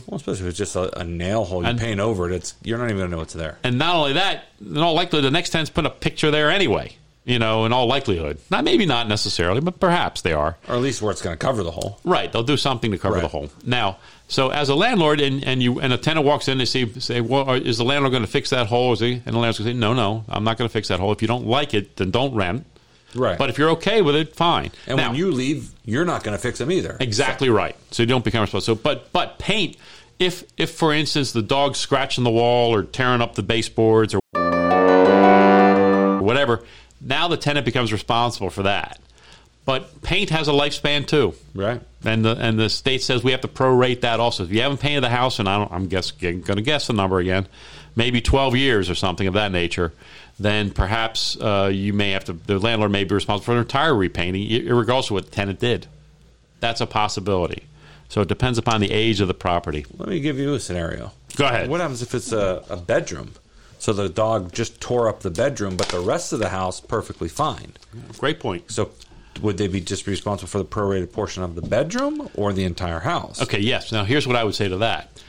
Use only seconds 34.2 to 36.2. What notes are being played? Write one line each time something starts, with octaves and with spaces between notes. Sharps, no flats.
F2 D5
D5
F#2 F#4
B4
G2 B4
F#4
D5
D5
G2 D5
D6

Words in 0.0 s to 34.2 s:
Well, especially if it's just a, a nail hole you And- paint over it. It's you're not even gonna know it's there. And not only that, in all likelihood, the next tenant's put a picture there anyway. You know, in all likelihood, not maybe not necessarily, but perhaps they are. Or at least where it's going to cover the hole. Right, they'll do something to cover Right. the hole. Now, so as a landlord, and, and you and a tenant walks in, they see say, "Well, is the landlord going to fix that hole?" Is he? And the landlord's going to say, "No, no, I'm not going to fix that hole. If you don't like it, then don't rent. Right. But if you're okay with it, fine." and now, when you leave, you're not going to fix them either. Exactly right. So you don't become responsible. So, but but paint. If if for instance the dog's scratching the wall or tearing up the baseboards or